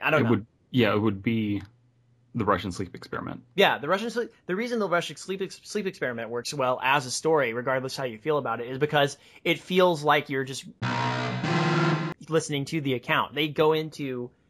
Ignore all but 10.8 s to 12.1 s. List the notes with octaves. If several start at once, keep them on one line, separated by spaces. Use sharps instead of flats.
B1
D#3 F3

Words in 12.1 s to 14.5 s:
listening to the account. They go into,